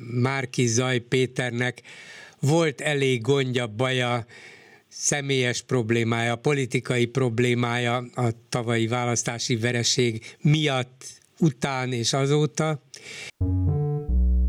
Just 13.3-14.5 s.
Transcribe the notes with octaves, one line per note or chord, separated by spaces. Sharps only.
F#2
D3
B1